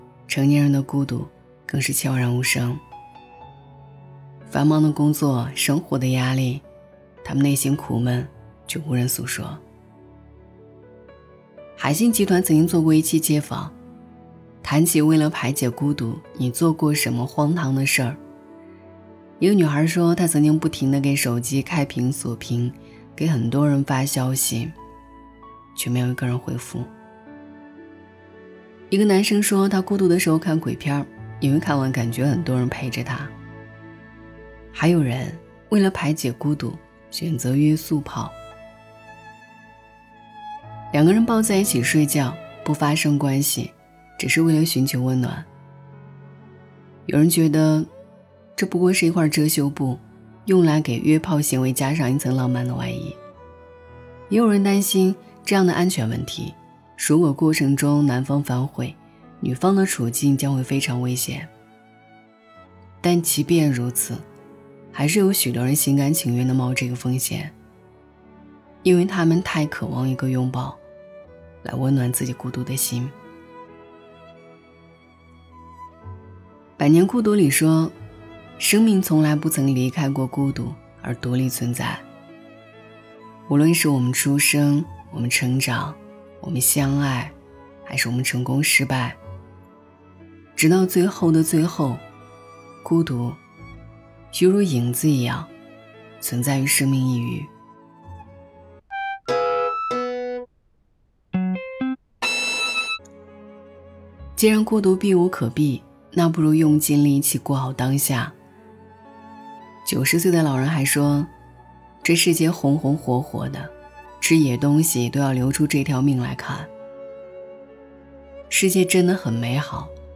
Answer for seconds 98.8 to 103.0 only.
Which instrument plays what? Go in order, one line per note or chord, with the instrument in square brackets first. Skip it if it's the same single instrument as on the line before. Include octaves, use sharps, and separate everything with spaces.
[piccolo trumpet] G5
[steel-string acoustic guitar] G#4 B4 F5 [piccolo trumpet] E6
[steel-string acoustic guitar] B3
[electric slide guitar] F#3
C5
C4
[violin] E6